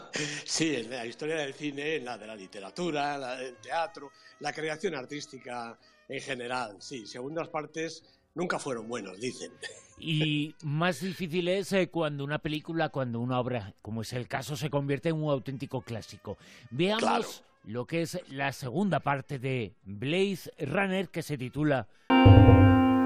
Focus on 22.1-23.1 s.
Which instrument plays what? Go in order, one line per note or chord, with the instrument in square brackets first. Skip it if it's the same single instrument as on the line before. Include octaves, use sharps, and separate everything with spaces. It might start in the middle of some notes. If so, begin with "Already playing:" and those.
Already playing: [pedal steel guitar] C4 F4 A#4
[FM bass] G2
G2
G2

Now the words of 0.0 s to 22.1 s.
sí, en la historia del cine, en la de la literatura, la del teatro, la creación artística en general, sí, segundas partes nunca fueron buenos, dicen. Y más difícil es eh, cuando una película, cuando una obra, como es el caso, se convierte en un auténtico clásico. Veamos lo que es la segunda parte de Blaze Runner, que se titula